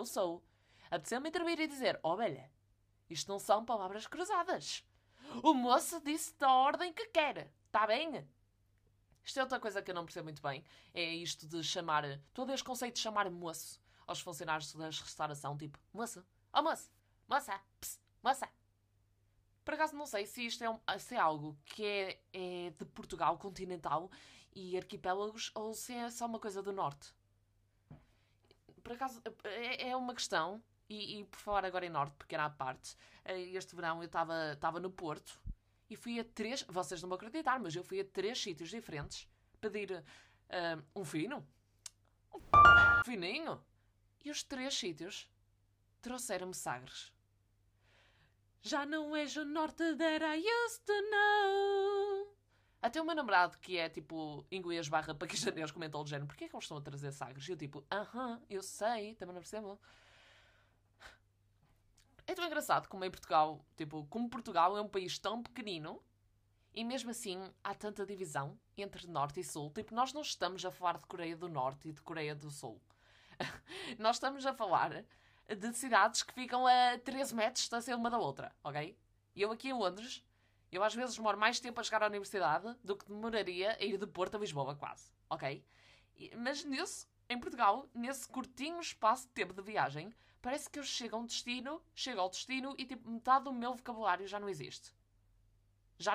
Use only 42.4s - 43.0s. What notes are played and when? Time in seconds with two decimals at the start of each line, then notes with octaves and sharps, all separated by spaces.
42.54 D6
42.65 F6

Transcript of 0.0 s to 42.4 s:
sou, apeteceu-me intervir e dizer: velha, isto não são palavras cruzadas. O moço disse da ordem que quer. Está bem? Isto é outra coisa que eu não percebo muito bem. É isto de chamar. Todo este conceito de chamar moço aos funcionários da restauração. Tipo, moço, oh moço, moça, pss, moça. Por acaso não sei se isto é, um, se é algo que é, é de Portugal continental e arquipélagos ou se é só uma coisa do norte. Por acaso é, é uma questão e, e, por falar agora em Norte, pequena à parte, eh, este verão eu estava no Porto e fui a três. Vocês não vão acreditar, mas eu fui a três sítios diferentes pedir uh, um fino, um